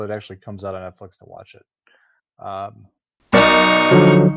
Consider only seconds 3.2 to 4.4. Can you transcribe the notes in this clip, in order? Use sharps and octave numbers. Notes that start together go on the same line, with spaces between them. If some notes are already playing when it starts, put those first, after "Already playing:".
B1 D#4 A#4 D5 C#6
D3 F3 F#3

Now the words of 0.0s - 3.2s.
it actually comes out on Netflix to watch it. Um,